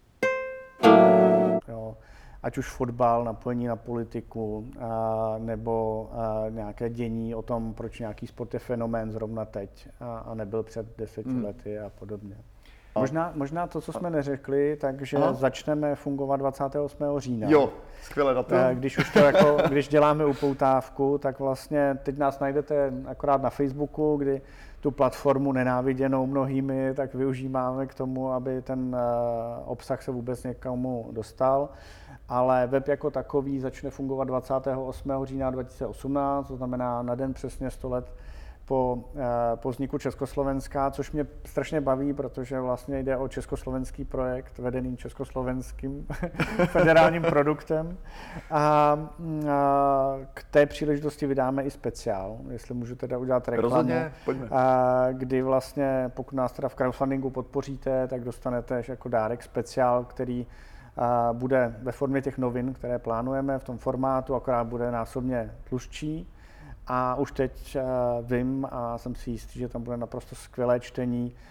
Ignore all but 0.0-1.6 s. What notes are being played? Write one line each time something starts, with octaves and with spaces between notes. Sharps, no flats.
C5
A2 F#3 A#3 D4 E5